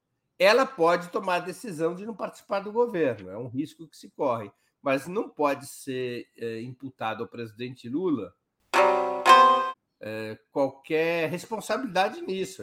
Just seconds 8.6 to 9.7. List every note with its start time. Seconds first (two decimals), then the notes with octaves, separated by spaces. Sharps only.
8.74 C3 F#3 G3
9.26 C3 B3 C5